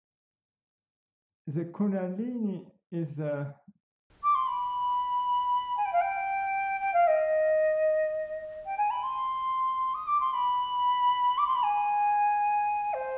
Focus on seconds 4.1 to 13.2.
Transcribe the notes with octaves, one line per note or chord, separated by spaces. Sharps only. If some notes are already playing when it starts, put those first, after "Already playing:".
D6
C6
B5
G#5
G5
F5
G5
G5
F5
D#5
G5
G#5
B5
C6
D#6
D6
C6
B5
D6
C6
B5
G#5
C5